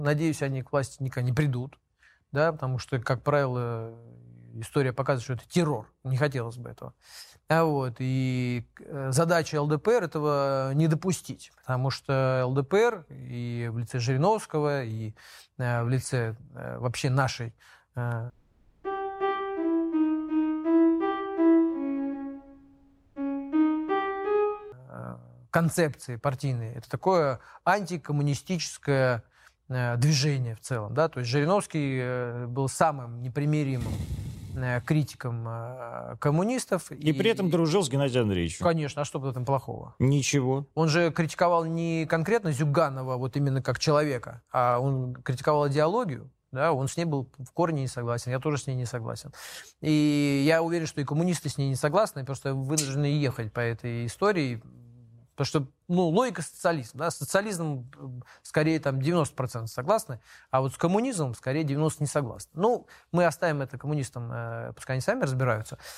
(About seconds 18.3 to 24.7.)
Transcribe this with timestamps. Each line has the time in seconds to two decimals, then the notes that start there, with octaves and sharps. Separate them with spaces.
18.85 G4
19.21 G4
19.57 E4
19.93 D#4
20.29 D#4
20.65 E4
21.01 G4
21.37 E4
21.73 C#4
23.17 C#4
23.53 D#4
23.89 G4
24.25 G#4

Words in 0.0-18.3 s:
Надеюсь, они к власти никогда не придут. Да, потому что, как правило, история показывает, что это террор. Не хотелось бы этого. А вот, и э, задача ЛДПР этого не допустить, потому что ЛДПР и в лице Жириновского, и э, в лице э, вообще нашей